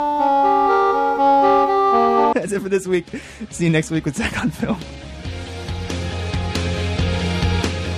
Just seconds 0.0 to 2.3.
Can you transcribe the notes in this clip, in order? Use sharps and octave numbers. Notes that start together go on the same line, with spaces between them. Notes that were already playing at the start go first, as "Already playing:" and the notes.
Already playing: D4
C#4
G4
A#4
C#4
C#4
G4
G4
A#3
D4